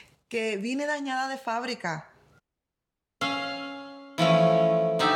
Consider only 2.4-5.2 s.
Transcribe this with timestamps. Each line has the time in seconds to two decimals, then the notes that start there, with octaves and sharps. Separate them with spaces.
3.21 C#4 F5
4.18 E3 F3 A3 C#4
4.99 D3 D#4 G4 E5